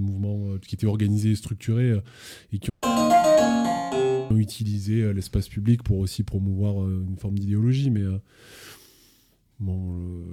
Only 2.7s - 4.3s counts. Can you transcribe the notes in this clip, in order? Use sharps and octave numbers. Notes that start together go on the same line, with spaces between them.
A#2 C4 C5
D#4 D#5
F3 F4 F5
D#4 D#5
A#2 C#4 C#5
F3
C3